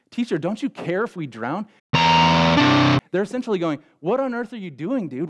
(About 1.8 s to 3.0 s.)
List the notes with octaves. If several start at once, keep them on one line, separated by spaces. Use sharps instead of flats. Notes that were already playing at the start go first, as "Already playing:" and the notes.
E2 A#5
C3 D4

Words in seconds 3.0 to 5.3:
They're essentially going, What on earth are you doing, dude?